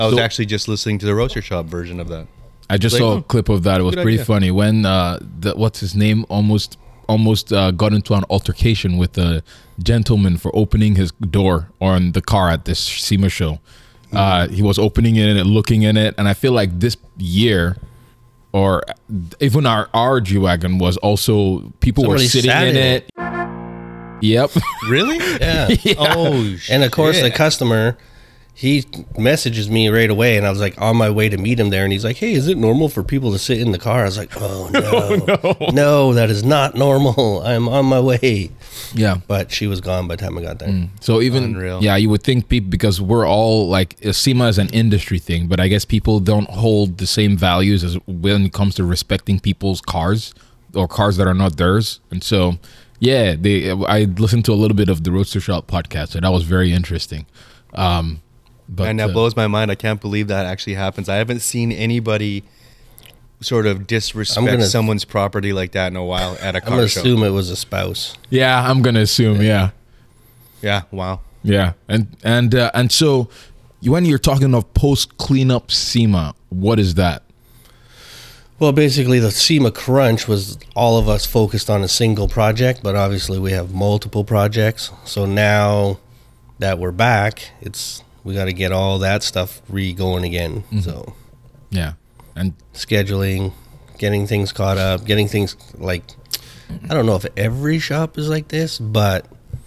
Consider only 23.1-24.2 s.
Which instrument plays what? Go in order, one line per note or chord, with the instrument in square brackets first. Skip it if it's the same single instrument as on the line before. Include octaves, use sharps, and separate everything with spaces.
[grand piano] A#1 A#2 F3 A#3 [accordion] F4
[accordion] F4